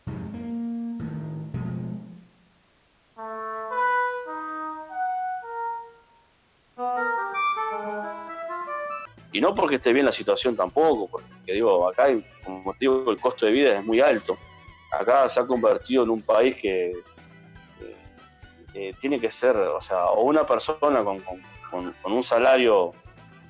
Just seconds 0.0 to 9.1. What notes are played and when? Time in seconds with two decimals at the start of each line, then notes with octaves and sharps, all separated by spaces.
0.07 F2 G#2 C3 G#3
0.34 A#3
0.99 A2 D#3
1.54 B2 F3 G#3 A3
3.18 A3
3.71 B4
4.27 D#4
4.90 F#5
5.43 A#4
6.78 B3
6.96 A#4
7.18 G4
7.34 D6
7.57 A4
7.71 G#3
7.84 G#3
8.03 E4
8.29 E5
8.49 F4
8.67 D5
8.90 E6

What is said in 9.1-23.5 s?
Y no porque esté bien la situación tampoco, porque digo, acá, como digo, el costo de vida es muy alto. Acá se ha convertido en un país que tiene que ser, o sea, o una persona con, un salario